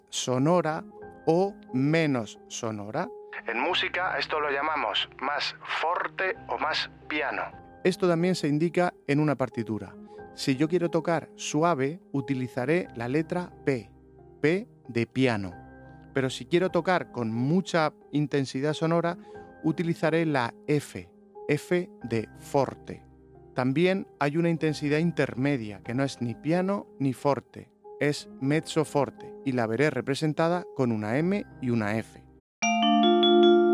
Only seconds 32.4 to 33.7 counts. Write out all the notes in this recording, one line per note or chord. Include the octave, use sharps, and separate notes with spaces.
A3 F5
D4
F4
F4
F4